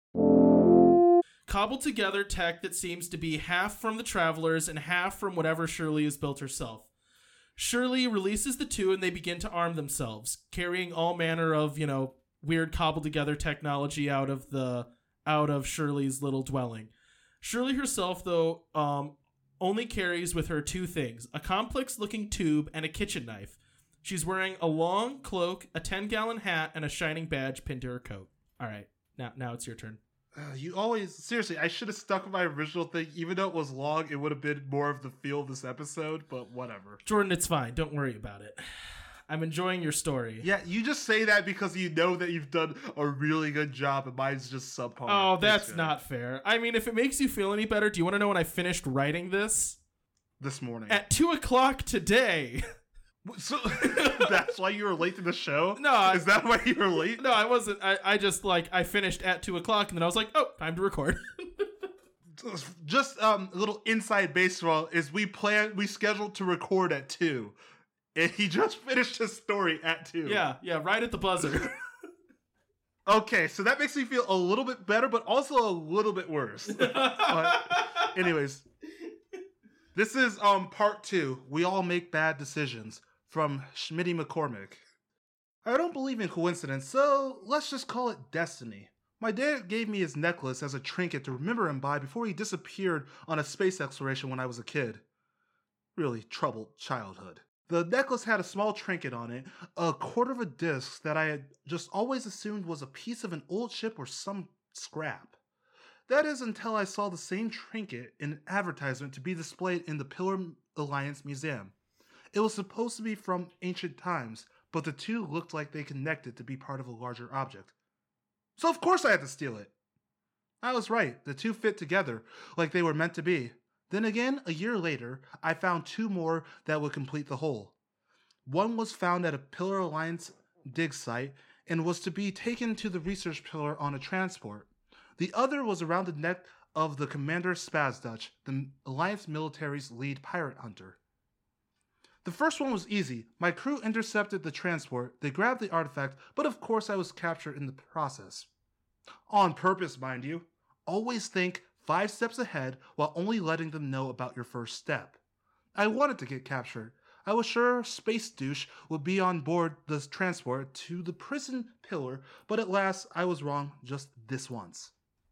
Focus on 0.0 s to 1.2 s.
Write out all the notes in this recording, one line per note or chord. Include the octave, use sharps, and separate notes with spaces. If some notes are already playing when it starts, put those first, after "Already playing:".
F2 C3 F3 A3 D4
F4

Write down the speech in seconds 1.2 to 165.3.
Cobbled together tech that seems to be half from the travelers and half from whatever Shirley has built herself. Shirley releases the two and they begin to arm themselves, carrying all manner of, you know, weird cobbled together technology out of the out of Shirley's little dwelling. Shirley herself, though, um, only carries with her two things a complex looking tube and a kitchen knife. She's wearing a long cloak, a 10 gallon hat, and a shining badge pinned to her coat. All right, now, now it's your turn. Uh, you always seriously. I should have stuck with my original thing, even though it was long. It would have been more of the feel of this episode, but whatever. Jordan, it's fine. Don't worry about it. I'm enjoying your story. Yeah, you just say that because you know that you've done a really good job, and mine's just subpar. Oh, that's good. not fair. I mean, if it makes you feel any better, do you want to know when I finished writing this? this morning. At 2 o'clock today. so that's why you were late to the show. No, I- is that why you were late? no, I wasn't. I, I just, like, I finished at 2 o'clock, and then I was like, oh, time to record. Just um, a little inside baseball is we plan we scheduled to record at two, and he just finished his story at two. yeah, yeah, right at the buzzer. Okay, so that makes me feel a little bit better, but also a little bit worse. but, anyways, this is um part two. We all make bad decisions from Schmitty McCormick. I don't believe in coincidence, so let's just call it destiny. My dad gave me his necklace as a trinket to remember him by before he disappeared on a space exploration when I was a kid. Really troubled childhood. The necklace had a small trinket on it, a quarter of a disc that I had just always assumed was a piece of an old ship or some scrap. That is until I saw the same trinket in an advertisement to be displayed in the Pillar Alliance Museum. It was supposed to be from ancient times, but the two looked like they connected to be part of a larger object. So of course I had to steal it. I was right, the two fit together like they were meant to be. Then again, a year later, I found two more that would complete the whole. One was found at a Pillar Alliance dig site and was to be taken to the research pillar on a transport. The other was around the neck of the Commander Spazdutch, the Alliance military's lead pirate hunter. The first one was easy. My crew intercepted the transport, they grabbed the artifact, but of course I was captured in the process. On purpose, mind you. Always think five steps ahead while only letting them know about your first step. I wanted to get captured. I was sure Space Douche would be on board the transport to the prison pillar, but at last I was wrong just this once.